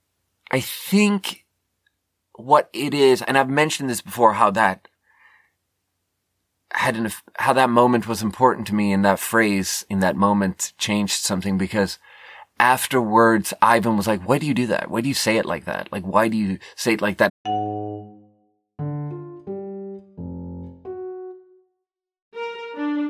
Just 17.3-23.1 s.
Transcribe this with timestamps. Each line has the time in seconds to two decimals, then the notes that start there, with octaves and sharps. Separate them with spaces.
17.45 G#2 F#5
18.79 D3
19.11 F4
19.47 G3
20.17 F1
20.85 F#4
22.35 A#4
22.75 D4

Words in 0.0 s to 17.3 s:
I think what it is, and I've mentioned this before, how that, had an, how that moment was important to me and that phrase in that moment changed something because afterwards, Ivan was like, why do you do that? Why do you say it like that? Like, why do you say it like that?